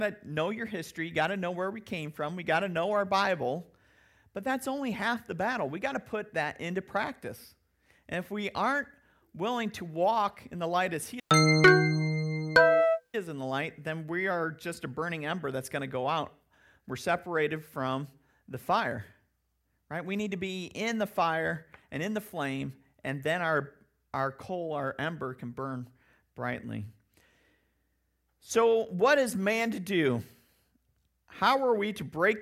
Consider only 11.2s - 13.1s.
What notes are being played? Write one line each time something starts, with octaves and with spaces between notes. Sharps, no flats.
D#3 E6 C7
F#4 F#6 G6
B4 E5 G6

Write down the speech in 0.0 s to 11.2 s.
to know your history. You got to know where we came from. We got to know our Bible. But that's only half the battle. We got to put that into practice. And if we aren't willing to walk in the light as He